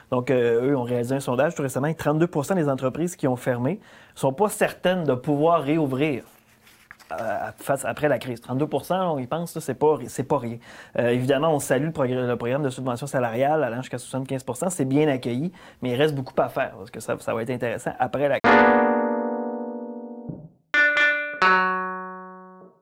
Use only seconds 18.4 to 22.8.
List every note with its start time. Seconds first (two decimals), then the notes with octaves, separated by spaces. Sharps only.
18.44 A#3 B3 D4 F#4 G#4
20.74 D4
20.97 D4
21.42 F#3